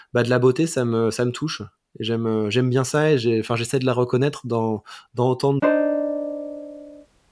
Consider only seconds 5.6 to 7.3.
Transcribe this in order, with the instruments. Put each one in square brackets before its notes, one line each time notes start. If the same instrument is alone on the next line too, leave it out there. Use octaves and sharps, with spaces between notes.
[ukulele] D4 D#4 C5